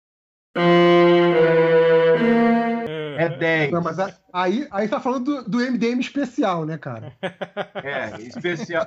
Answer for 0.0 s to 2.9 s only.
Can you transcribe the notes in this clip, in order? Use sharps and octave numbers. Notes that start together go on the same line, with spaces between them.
F3
E3
A#3